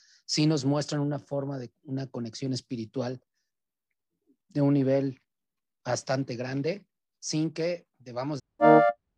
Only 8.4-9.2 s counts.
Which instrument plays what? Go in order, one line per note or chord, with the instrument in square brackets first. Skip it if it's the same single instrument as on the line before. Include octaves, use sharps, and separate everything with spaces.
[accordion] D#3 A#3 D#4 D5 F5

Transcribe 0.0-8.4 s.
sí nos muestran una forma de una conexión espiritual de un nivel bastante grande, sin que vamos